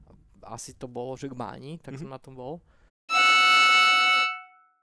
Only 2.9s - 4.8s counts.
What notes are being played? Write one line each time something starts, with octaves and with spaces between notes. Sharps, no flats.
F#5 E6